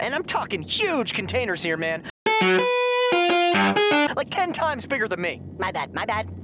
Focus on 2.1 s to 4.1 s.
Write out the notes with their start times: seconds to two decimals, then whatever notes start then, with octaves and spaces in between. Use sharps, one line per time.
2.27 A4
2.41 F#3
2.59 B4
3.12 F4
3.30 F4
3.54 G2
3.77 G#4
3.91 D4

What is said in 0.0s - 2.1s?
And I'm talking huge containers here, man.